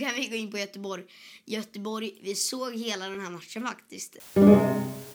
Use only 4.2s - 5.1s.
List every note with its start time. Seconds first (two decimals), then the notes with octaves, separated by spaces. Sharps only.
4.36 G3
4.42 D4
4.47 G#3
4.52 C3